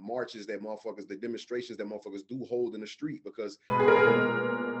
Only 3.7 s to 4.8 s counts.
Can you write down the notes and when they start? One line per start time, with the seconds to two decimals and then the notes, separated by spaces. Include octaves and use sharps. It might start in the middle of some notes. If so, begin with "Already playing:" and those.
Already playing: B2 G#3 B3 B4
3.80 G#4
3.88 A#4
3.96 G#4
4.07 A#2 G#3 B3 A#4